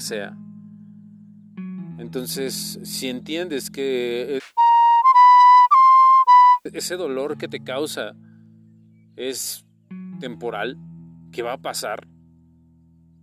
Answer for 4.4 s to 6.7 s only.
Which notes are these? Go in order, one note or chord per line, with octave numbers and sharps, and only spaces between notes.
A#5
C6
B5
D6
C6
B5